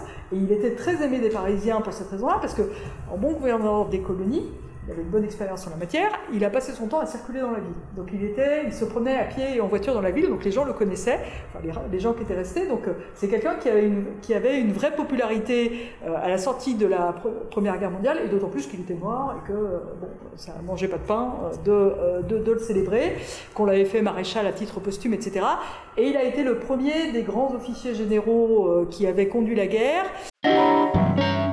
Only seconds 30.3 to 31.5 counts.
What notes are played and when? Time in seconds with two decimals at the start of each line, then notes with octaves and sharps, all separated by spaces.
30.44 D4 E4 F#4 G4 D#5 F#5 A#6
30.56 C#5 A#5 B5
30.94 G2 C3 E3 F#3 G3 E5
31.18 C#4 C#5 A#5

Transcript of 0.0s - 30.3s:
et il était très aimé des Parisiens pour cette raison-là, parce que en bon gouverneur des colonies, il avait une bonne expérience en la matière, il a passé son temps à circuler dans la ville. Donc il était, il se promenait à pied et en voiture dans la ville, donc les gens le connaissaient, enfin les, gens qui étaient restés. Donc euh, c'est quelqu'un qui avait une, qui avait une vraie popularité euh, à la sortie de la Première Guerre mondiale, et d'autant plus qu'il était mort et que euh, bon, ça mangeait pas de pain de, de, de le célébrer, qu'on l'avait fait maréchal à titre posthume, etc. Et il a été le premier des grands officiers généraux qui avaient conduit la guerre